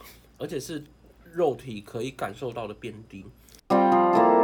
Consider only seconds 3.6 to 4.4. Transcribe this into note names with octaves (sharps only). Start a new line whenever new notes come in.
G3 C4 F4
F3
A#3 E4 A4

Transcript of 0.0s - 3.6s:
而且是肉体可以感受到的变低。